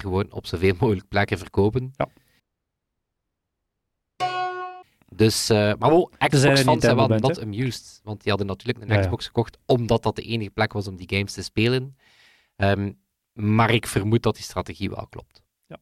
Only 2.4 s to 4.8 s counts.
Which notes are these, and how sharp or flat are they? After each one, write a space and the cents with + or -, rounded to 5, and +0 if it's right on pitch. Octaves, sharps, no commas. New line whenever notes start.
F#4 -25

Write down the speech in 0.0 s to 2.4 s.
gewoon op zoveel mogelijk plekken verkopen. Ja.